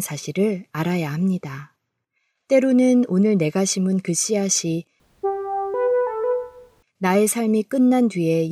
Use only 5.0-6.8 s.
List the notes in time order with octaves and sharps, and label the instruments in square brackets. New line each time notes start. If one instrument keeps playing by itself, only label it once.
[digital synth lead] G4
B4
B4
A4
B4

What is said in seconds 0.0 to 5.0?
사실을 알아야 합니다. 때로는 오늘 내가 심은 그 씨앗이